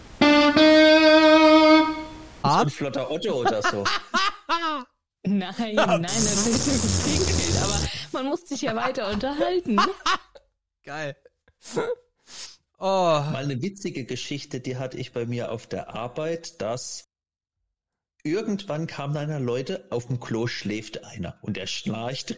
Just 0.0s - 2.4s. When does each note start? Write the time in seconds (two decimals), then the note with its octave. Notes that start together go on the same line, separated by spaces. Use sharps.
0.22 D4
0.57 D#4